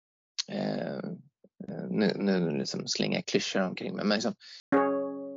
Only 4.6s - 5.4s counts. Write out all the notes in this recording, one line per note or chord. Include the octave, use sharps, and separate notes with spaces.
C#4 G#4 C#5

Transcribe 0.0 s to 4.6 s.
eh, eh, nu, nu liksom slänger jag klyschor omkring mig, men liksom,